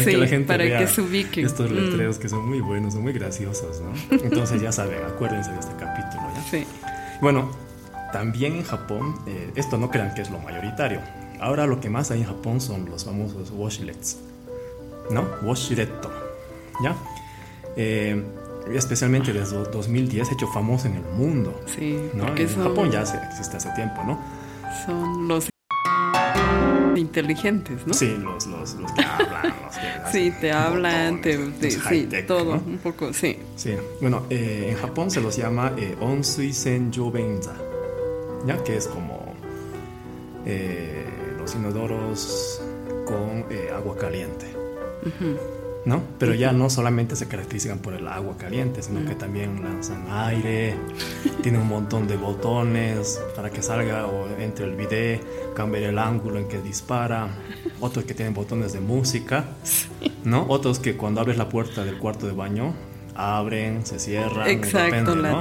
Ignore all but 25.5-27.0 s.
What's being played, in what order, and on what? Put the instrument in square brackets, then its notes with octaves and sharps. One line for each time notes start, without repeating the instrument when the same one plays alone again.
[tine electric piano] C#6
[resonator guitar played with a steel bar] F3
[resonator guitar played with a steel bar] A#2 C#5 A5 [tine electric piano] F#5
[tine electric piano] C2 [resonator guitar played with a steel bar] F3 G3
[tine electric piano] C4 C#4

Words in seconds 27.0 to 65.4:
inteligentes, ¿no? Sí, los, los, los que hablan, los que Sí, te hablan, te, botones, te- sí, todo, ¿no? un poco, sí. Sí, bueno, eh, en Japón se los llama eh, Onsui Benza, ya que es como eh, los inodoros con eh, agua caliente, Ujú. ¿No? Pero ya no solamente se caracterizan por el agua caliente, sino que también lanzan aire, tienen un montón de botones para que salga o entre el video, cambiar el ángulo en que dispara, otros que tienen botones de música, ¿no? Otros que cuando abres la puerta del cuarto de baño, abren, se cierran, Exacto, depende, la ¿no?